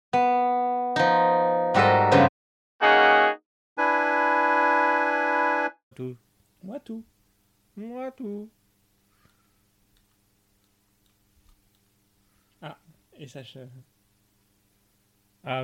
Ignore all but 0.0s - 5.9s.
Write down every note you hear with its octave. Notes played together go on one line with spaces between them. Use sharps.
B3
F3 D#4
G#2 G3 F#4 A4 A#4 D#5
G2 C#3 F3 B3 C5
A#3 C#4 D#4 F#4 G#4 F#5
D4 E4 B4 G#5